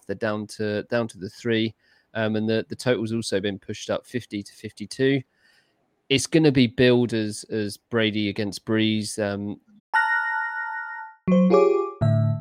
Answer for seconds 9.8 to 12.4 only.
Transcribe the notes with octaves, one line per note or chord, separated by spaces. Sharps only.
A5 A#5 F6 F#6 A#6
F#3 C5
F4 G4 G#4 C#5 D6
A2 D3 E5